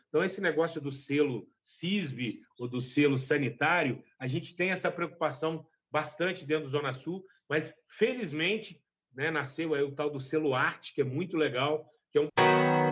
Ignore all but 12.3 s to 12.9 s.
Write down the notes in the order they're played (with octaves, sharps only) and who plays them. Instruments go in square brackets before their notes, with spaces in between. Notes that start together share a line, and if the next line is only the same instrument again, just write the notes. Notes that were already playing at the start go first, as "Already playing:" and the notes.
[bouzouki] D#3 F#3 B3 F#4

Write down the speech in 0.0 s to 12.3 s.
Então, esse negócio do selo CISV ou do selo sanitário, a gente tem essa preocupação bastante dentro do Zona Sul, mas felizmente né, nasceu aí o tal do selo Arte, que é muito legal, que é um